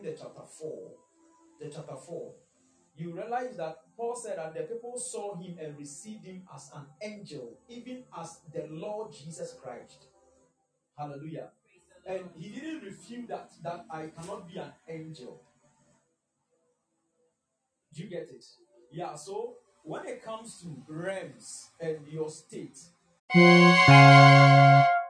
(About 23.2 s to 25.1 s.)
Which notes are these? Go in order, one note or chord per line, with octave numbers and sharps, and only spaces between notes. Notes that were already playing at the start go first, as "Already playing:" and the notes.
F3 C#5 F#5 C6
C#3 F5 G#5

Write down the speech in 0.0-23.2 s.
the chapter 4, the chapter 4, you realize that Paul said that the people saw him and received him as an angel, even as the Lord Jesus Christ. Hallelujah. And he didn't refute that, that I cannot be an angel. Do you get it? Yeah, so when it comes to realms and your state,